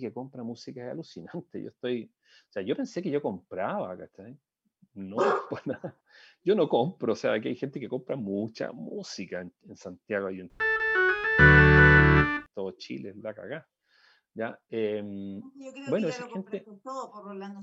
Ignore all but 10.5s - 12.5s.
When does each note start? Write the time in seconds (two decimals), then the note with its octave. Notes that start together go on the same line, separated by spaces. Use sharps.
10.60 A4
10.80 A4
10.95 F#4
11.09 G#4
11.24 A4
11.38 D2 D3 F#3 A3 B4
11.57 A4
11.77 B4
11.97 E4
12.16 D4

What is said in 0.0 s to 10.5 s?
que compra música es alucinante. Yo estoy, o sea, yo pensé que yo compraba, ¿cachai? no, pues nada. Yo no compro, o sea, que hay gente que compra mucha música en, Santiago y en